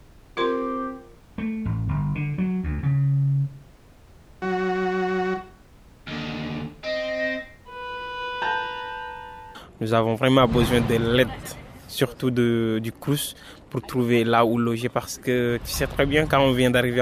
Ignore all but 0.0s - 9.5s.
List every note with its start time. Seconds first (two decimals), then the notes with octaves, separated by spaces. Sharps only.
0.37 C4 F4 G4 A#4 C6
1.38 A3
1.65 A1
1.89 G1
2.15 D3
2.38 F#3
2.64 D2
2.83 C#3
4.42 F#3 F#4
6.07 D#2 D3
6.84 C4 D#5
7.69 B4
8.42 A5 A#5 G6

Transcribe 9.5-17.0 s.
nous avons vraiment besoin de l'aide, surtout de, du CRUS, pour trouver là où loger parce que tu sais très bien quand on vient d'arriver